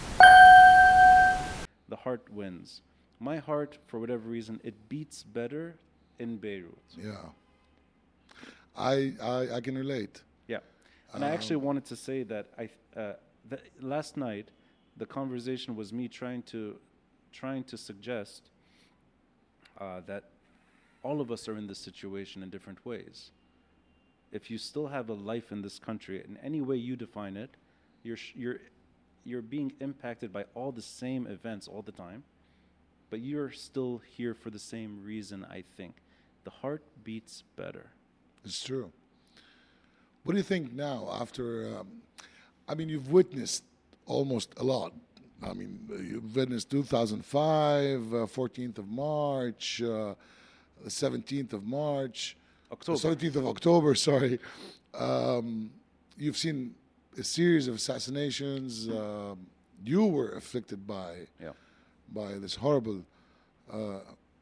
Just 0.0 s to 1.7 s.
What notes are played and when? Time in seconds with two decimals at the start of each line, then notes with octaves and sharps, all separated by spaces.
0.20 F#5 G6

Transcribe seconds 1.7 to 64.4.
The heart wins. My heart, for whatever reason, it beats better in Beirut. yeah. I, I, I can relate. Yeah. And I actually wanted to say that I uh, last night the conversation was me trying to trying to suggest uh, that all of us are in this situation in different ways. If you still have a life in this country, in any way you define it, you're you're you're being impacted by all the same events all the time, but you're still here for the same reason. I think the heart beats better. It's true. What do you think now after? Um, I mean, you've witnessed almost a lot. I mean, uh, you've witnessed 2005, uh, 14th of March, uh, 17th of March, October. 17th of October. Sorry. Um, you've seen a series of assassinations. Um you were afflicted by Yeah. by this horrible, uh,